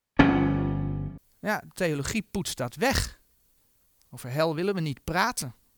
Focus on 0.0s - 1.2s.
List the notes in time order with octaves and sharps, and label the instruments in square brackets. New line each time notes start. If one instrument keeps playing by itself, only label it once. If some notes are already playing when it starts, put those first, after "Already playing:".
[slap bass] G1 G2 F3 C#4